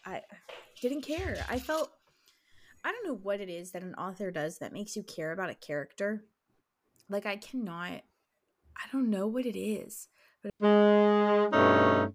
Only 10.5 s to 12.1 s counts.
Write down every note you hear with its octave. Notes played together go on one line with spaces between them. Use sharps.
G#3
G2 B2 A3 C#4 D#4